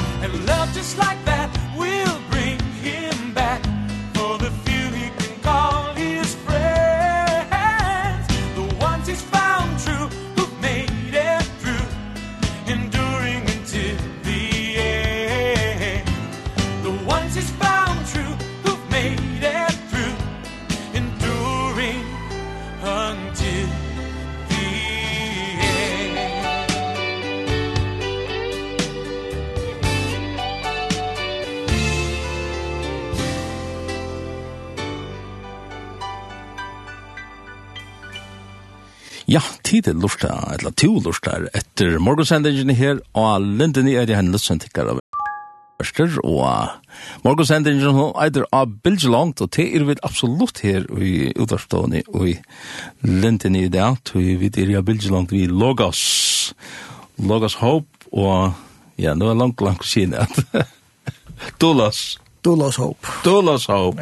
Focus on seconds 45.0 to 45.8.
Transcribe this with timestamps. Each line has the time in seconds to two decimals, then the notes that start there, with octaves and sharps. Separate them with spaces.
45.13 D6
45.19 G#5
45.26 G#6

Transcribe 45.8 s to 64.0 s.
verster, og morgensendingen hun eider av bildet langt, og det er vi absolutt her i utvarstående, og linden i det, og vi er av bildet langt vi Logos, Logos Hope, og ja, nå er langt, langt siden at Dolas. Dolas Hope. Dolas Hope.